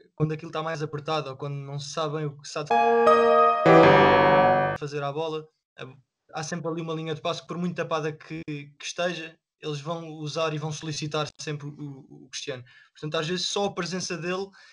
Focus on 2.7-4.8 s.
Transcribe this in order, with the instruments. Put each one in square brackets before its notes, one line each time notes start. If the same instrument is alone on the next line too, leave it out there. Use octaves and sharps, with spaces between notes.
[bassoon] A#3 [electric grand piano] G#5
[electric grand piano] D#5 D#6
[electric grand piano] E3 G4 [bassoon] F#3
[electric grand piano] G1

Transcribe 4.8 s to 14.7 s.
fazer à bola, há sempre ali uma linha de passo por muito tapada que, que esteja, eles vão usar e vão solicitar sempre o, o Cristiano. Portanto, às vezes só a presença dele